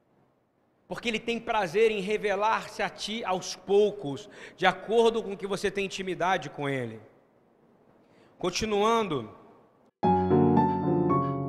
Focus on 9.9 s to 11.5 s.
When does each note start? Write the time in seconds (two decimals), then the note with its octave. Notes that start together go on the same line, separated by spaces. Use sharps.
10.03 F#2 G#5
10.30 D3 F#3 A#3
10.57 F#2 A5
10.83 D3 F3
11.10 C#3 C#6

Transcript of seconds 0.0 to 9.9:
Porque Ele tem prazer em revelar-se a ti aos poucos, de acordo com que você tem intimidade com Ele. Continuando,